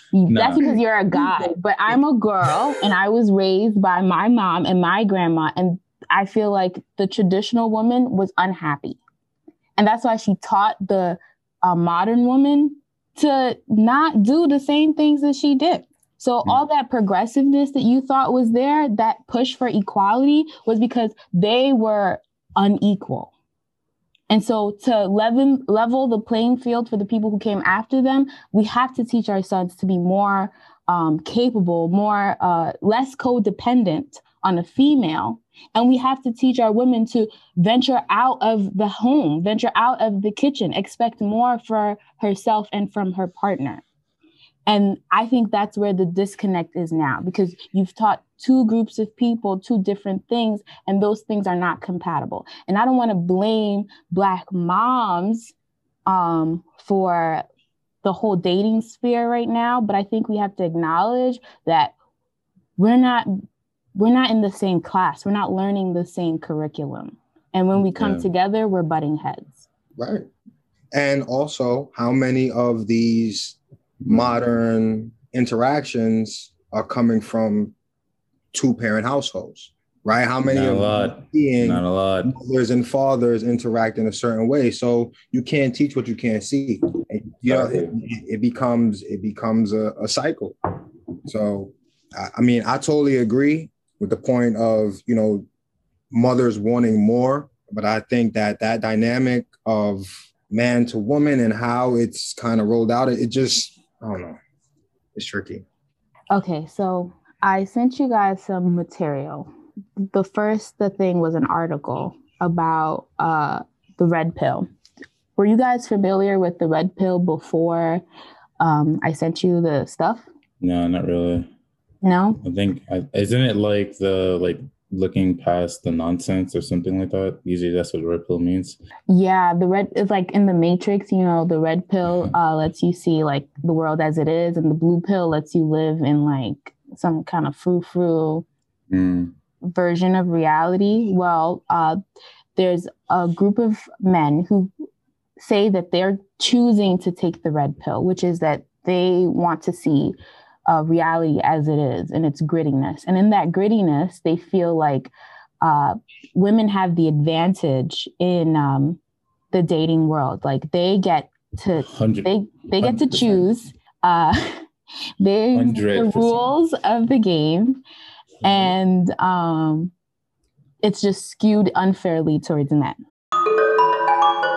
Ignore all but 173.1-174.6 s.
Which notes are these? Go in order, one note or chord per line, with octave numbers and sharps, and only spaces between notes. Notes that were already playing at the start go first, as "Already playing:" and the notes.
D#6
A4
C#5
B5
C#5
G#5
D6
C5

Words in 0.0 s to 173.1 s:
That's because you're a guy, but I'm a girl and I was raised by my mom and my grandma and I feel like the traditional woman was unhappy. And that's why she taught the uh, modern woman to not do the same things that she did. So mm. all that progressiveness that you thought was there, that push for equality was because they were unequal. And so to level, level the playing field for the people who came after them, we have to teach our sons to be more um, capable, more uh, less codependent on a female and we have to teach our women to venture out of the home, venture out of the kitchen, expect more for herself and from her partner. And I think that's where the disconnect is now because you've taught two groups of people two different things, and those things are not compatible. And I don't want to blame Black moms um, for the whole dating sphere right now, but I think we have to acknowledge that we're not we're not in the same class. We're not learning the same curriculum. And when we come yeah. together, we're butting heads. Right. And also, how many of these modern interactions are coming from two parent households? Right? How many Not of a lot. seeing Not a lot. mothers and fathers interact in a certain way? So you can't teach what you can't see. And, you know, it, it, becomes it becomes a, a cycle. So I mean, I totally agree with the point of you know mothers wanting more. But i think that that dynamic of man to woman and how it's kind of rolled out it, just i don't know. It's tricky. Okay so i sent you guys some material. The first the thing was an article about uh the red pill. Were you guys familiar with the red pill before um, i sent you the stuff? No not really no. I think isn't it like the like looking past the nonsense or something like that. Usually that's what red pill means. Yeah, the red is like in the Matrix, you know, the red pill mm-hmm. uh, lets you see like the world as it is, and the blue pill lets you live in like some kind of frou frou mm. version of reality. Well, uh, there's a group of men who say that they're choosing to take the red pill, which is that they want to see uh, reality as it is and its grittiness. And in that grittiness, they feel like uh, women have the advantage in um, the dating world. Like they get to they they get to choose uh, they the rules of the game, and um, it's just skewed unfairly towards men.